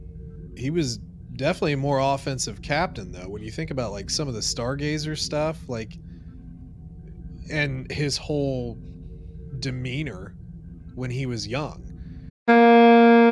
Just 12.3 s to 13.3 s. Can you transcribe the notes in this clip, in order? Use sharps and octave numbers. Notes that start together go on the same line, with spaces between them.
A#3